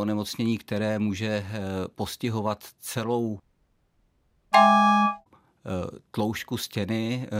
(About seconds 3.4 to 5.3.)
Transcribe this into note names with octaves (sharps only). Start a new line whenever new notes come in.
G#3 E5 G5 G#5 C6 D6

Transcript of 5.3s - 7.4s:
eh, tloušku stěny